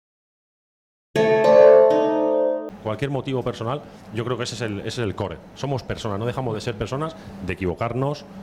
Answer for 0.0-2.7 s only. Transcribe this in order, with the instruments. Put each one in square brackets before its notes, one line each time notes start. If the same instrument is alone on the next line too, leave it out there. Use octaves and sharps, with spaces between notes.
[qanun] A3 C#5 D#5
[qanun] A3 [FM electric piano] A4 C5 D5
[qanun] D#4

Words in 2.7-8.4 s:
cualquier motivo personal, yo creo que ese es, el, ese es el core. Somos personas, no dejamos de ser personas, de equivocarnos,